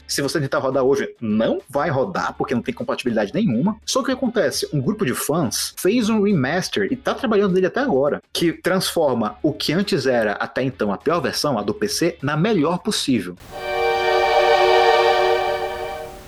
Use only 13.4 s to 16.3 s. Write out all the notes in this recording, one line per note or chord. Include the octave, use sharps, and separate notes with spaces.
F#4 A#4 D5 D#5 G5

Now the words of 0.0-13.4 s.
Se você tentar rodar hoje, não vai rodar, porque não tem compatibilidade nenhuma. Só que o que acontece? Um grupo de fãs fez um remaster e tá trabalhando nele até agora, que transforma o que antes era até então a pior versão, a do PC, na melhor possível,